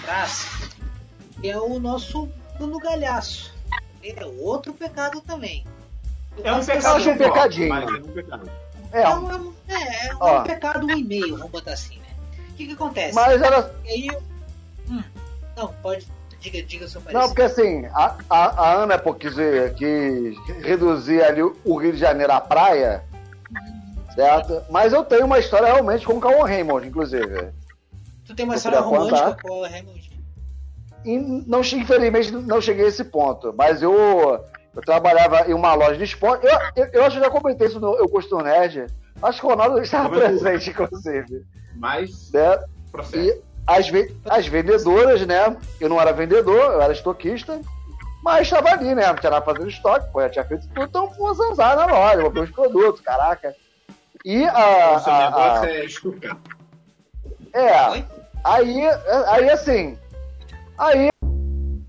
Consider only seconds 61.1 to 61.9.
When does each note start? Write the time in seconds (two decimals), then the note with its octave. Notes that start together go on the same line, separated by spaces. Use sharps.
61.22 C#2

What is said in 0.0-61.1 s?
trás. Que é o nosso Bruno Galhaço. É outro pecado também. É um pecado. acho um pecadinho. Mas é um pecado. É, É um, é é, é um Ó. pecado um e meio, vamos botar assim, né? O que que acontece? mas era. E aí, hum, não, pode, diga, diga seu Não, parecer. porque assim, a, a, a Ana pô, quis, quis reduzir ali o Rio de Janeiro à praia, certo? Mas eu tenho uma história realmente com o Cauã Raymond, inclusive. Tu tem uma eu história romântica contar. com o Raymond? E não, che- infelizmente não cheguei a esse ponto, mas eu, eu trabalhava em uma loja de esporte. Eu, eu, eu acho que já comentei isso no Eu Gosto Nerd. Acho que o Ronaldo estava Comentou. presente, inclusive. Mas, Né? processo. E as, ve- as vendedoras, né? Eu não era vendedor, eu era estoquista. Mas estava ali, né? Tinha fazendo estoque, pô, já tinha feito tudo, então vou zanzar na loja, vou ver os produtos, caraca. E a. seu a- a- negócio é é, Oi? aí, aí assim. Aí